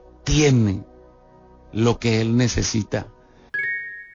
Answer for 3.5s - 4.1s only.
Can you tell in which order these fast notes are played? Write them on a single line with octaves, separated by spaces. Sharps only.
G#6 C#7 A#6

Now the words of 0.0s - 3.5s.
tiene lo que él necesita